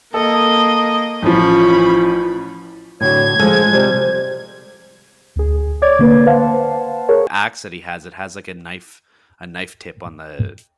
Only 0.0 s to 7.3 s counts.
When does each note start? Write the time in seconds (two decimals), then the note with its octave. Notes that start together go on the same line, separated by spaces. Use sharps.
0.14 A#3 A4 D#5
1.22 A1 F3 C#4 B5
3.01 A2 D3 F#4 C#5 G#6
3.39 F3 G#3 G#4 A4 C5
3.73 C3 G3 C5
5.36 D2 G#4
5.82 C#5 D5 D6 G#6 A6
5.99 D3 A#3 B4
6.26 B4 C5 F5 F#5 A5
7.09 G#4 A#4 C#5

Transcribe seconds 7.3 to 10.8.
axe that he has, it has like a knife, a knife tip on the